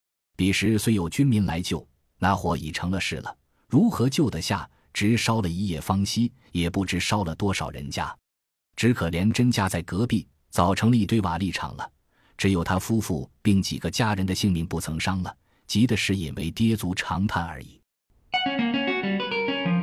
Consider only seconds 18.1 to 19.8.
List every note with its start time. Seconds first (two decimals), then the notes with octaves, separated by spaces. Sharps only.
18.34 F#5
18.46 C#4
18.59 A#3
18.74 C#4
18.87 F#4
19.03 G3
19.20 B4
19.31 A#4
19.48 C#4
19.66 F3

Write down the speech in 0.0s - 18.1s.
彼时虽有军民来救，那火已成了事了，如何救得下？直烧了一夜方息，也不知烧了多少人家。只可怜甄家在隔壁，早成了一堆瓦砾场了。只有他夫妇并几个家人的性命不曾伤了，急的是引为跌足长叹而已。